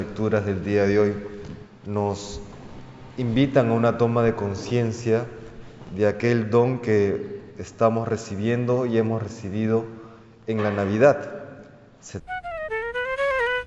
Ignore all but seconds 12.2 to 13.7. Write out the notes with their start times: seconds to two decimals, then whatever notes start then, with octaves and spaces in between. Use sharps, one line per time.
12.28 F#5
12.43 F5
12.51 E5
12.58 D#5
12.70 A4
12.82 A#4
12.93 B4
13.05 C5
13.17 C#5
13.31 C5
13.40 A#4
13.47 B4